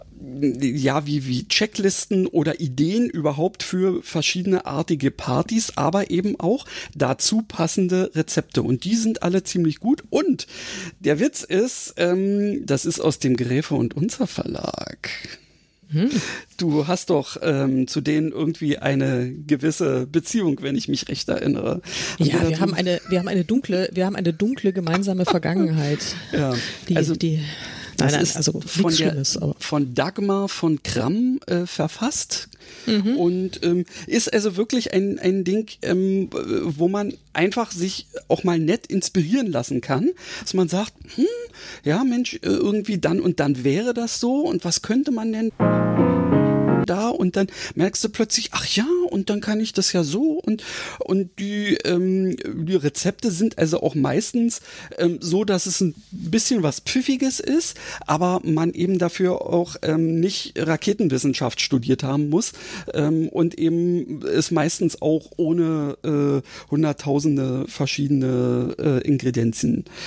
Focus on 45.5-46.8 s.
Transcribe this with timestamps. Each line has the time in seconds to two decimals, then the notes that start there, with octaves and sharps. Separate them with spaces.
45.60 A#2 F3 G#3 D#4
45.96 F#2 F3 B3
46.32 C#3 G#3 D#4
46.67 C#3 F#3 A#3 C#4 F4